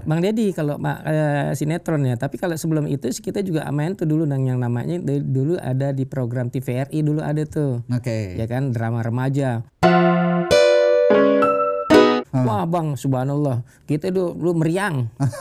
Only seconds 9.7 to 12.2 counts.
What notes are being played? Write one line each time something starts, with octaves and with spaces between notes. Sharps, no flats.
F3 F4 E5 F#5
B4 D5
G#3 C#4
E6
B3 D#4 F#4 G#4 B4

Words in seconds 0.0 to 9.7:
Bang Deddy kalau eh, sinetron ya, tapi kalau sebelum itu kita juga main tuh dulu yang namanya dulu ada di program TVRI dulu ada tuh. Oke. Ya kan drama remaja.